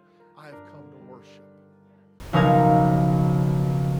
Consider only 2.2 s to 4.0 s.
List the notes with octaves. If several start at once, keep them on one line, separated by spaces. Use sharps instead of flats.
B1 C#3 F3 D#4 A#4 G#6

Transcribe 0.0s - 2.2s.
I have come to worship.